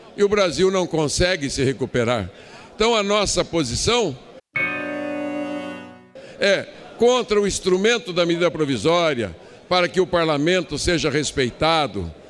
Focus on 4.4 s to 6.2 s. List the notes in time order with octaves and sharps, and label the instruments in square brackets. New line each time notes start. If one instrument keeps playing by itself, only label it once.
[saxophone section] G2 B2 F#3 [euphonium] D4 [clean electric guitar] C5 D5 D#5 [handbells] C#7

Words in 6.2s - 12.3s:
é contra o instrumento da medida provisória, para que o parlamento seja respeitado,